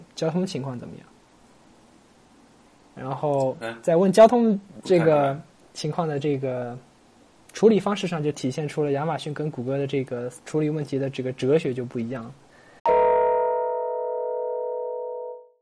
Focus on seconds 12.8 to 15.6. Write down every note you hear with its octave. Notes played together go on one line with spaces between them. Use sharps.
A4 B4 D#5 E5 A#5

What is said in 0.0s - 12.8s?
交通情况怎么样。然后在问交通这个情况的这个处理方式上，就体现出了亚马逊跟谷歌的这个处理问题的这个哲学就不一样。